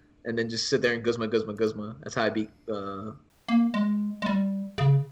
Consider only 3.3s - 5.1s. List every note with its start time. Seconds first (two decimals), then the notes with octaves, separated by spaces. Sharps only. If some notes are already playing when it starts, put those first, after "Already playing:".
3.48 A#3
3.74 G#3
4.22 G#3
4.26 G3
4.78 C#3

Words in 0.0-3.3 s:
and then just sit there and Guzma, Guzma, Guzma. That's how I beat uh,